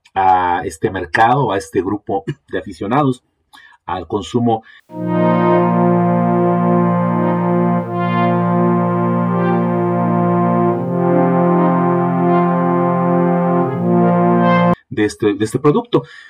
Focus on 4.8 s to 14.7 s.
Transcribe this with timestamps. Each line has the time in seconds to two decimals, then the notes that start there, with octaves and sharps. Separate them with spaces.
4.92 A#2 F3 D#4
7.09 D#4
7.81 A#2 F3 F4
9.27 G4
9.99 D#4
10.35 F4
10.72 C3 F3 C4
11.08 D4
11.45 D#4
12.16 F4
13.61 A#2 F3 G#4
13.98 A#4
14.34 C5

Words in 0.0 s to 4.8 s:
a este mercado, a este grupo de aficionados al consumo